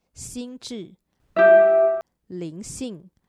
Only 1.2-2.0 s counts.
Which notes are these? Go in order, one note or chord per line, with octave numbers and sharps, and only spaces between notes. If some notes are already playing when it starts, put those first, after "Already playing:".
G4 E5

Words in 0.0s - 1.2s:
心智、